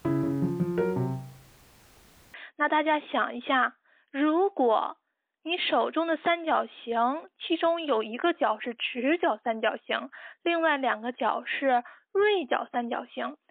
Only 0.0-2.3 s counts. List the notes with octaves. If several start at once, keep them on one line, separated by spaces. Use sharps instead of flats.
C#3 E4
C#3
F3
F3
F#3 A#4
C3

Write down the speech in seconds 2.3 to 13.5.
那大家想一下，如果你手中的三角形其中有一个角是直角三角形，另外两个角是锐角三角形，